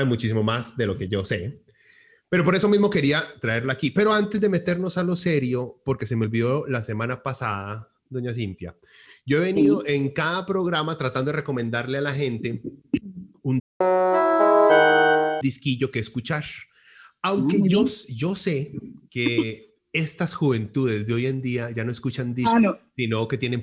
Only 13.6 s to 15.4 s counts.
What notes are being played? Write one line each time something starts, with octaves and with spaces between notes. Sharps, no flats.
F#3
E4
G#3
D#3 F#5 G6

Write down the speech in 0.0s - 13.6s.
muchísimo más de lo que yo sé. Pero por eso mismo quería traerla aquí. Pero antes de meternos a lo serio, porque se me olvidó la semana pasada, doña Cintia, yo he venido en cada programa tratando de recomendarle a la gente un